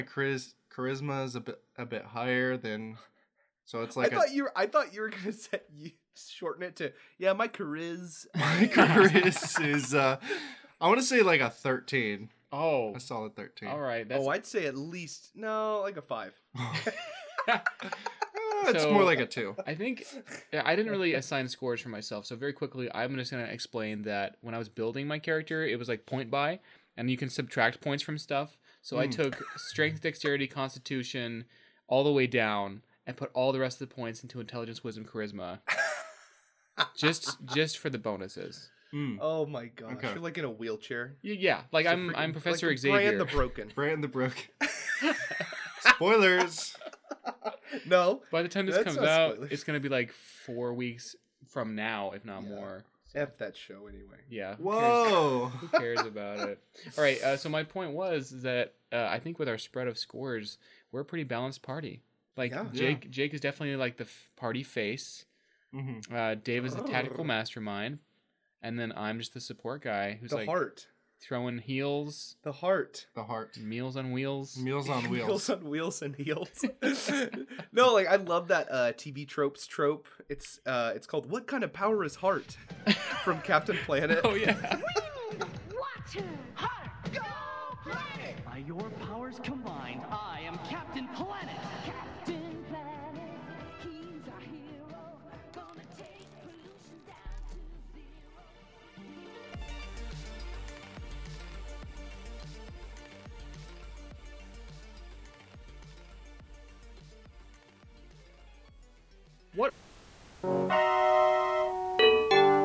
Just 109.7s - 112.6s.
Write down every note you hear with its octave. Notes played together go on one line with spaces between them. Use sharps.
A#2 C#3 F#3
F#4 D#5 E5 F#5 A#5 C6
D#2 B3 A4
D3 G3 D4 G4 G5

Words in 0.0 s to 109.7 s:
chariz- charisma is a bit a bit higher than. So it's like I a, thought you were. I thought you were gonna say you shorten it to yeah. My chariz. my charis is uh, I want to say like a 13. Oh, a solid thirteen. All right. That's oh, I'd say at least no, like a five. Uh, it's So- more like a two. I think I didn't really assign scores for myself. So very quickly, I'm just gonna explain that when I was building my character, it was like point by, and you can subtract points from stuff. So I took strength, dexterity, constitution, all the way down, and put all the rest of the points into intelligence, wisdom, charisma. just just for the bonuses. Mm. Oh my gosh, Okay. you're like in a wheelchair. Y- Yeah, like It's a I'm freaking- I'm Professor like Xavier. Bran the Broken. Bran the Brook. Spoilers. No, By the time this That's comes not out, spoilers. it's gonna be like four weeks from now, if not Yeah. more. f that show anyway. Yeah. who cares? Whoa. Who cares about it? All right. Uh, so my point was is that uh, I think with our spread of scores, we're a pretty balanced party. Like Yeah. Jake, Jake is definitely like the f- party face. hmm Uh, Dave is the tactical Oh. mastermind, and then I'm just the support guy who's The like heart. throwing heels, The heart. The heart. meals on wheels. Meals on Wheels wheels. on wheels and heels. no, like I love that uh, TV tropes trope. It's uh, it's called "What Kind of Power Is Heart" from Captain Planet. Oh yeah. Water, heart, go planet! By your powers combined, I What